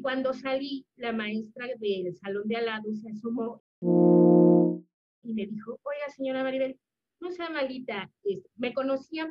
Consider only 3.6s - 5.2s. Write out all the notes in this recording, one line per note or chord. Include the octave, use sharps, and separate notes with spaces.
F3 A#3 D#4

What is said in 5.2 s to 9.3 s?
y me dijo, oiga, señora Maribel, no sea malita, me conocían